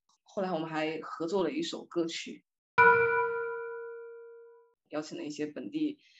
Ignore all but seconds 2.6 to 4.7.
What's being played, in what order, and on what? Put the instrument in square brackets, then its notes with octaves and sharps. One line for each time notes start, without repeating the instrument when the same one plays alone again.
[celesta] A#4 B5 F6 F#6 D7